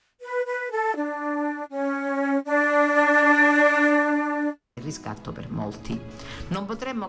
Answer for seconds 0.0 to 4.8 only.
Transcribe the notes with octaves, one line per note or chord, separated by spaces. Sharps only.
B4
B4
A4
D4
C#4
D4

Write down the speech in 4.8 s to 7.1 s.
in riscatto per molti. Non potremmo